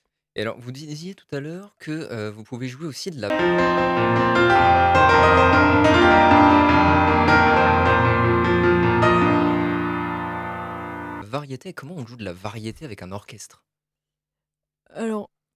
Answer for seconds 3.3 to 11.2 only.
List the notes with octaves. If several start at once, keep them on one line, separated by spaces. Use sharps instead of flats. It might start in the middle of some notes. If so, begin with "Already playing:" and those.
Already playing: C4 D#4
F3
C4
C4
A#2
C4
C4 F4
G4
F2
G4
C4
D#3 C5
F2 A#4
D#5
C3 C5
G2 A#4
G2
D#4
A#3 F4
G4
G3 A#4
G2
G3
F2
D#3
A#3
D#3 A#4
F2
C5
F2
A#2 C5
A#2
F3
F3
F3
A#2
F3 D#5
G2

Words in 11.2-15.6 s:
variété. Comment on joue de la variété avec un orchestre? Alors,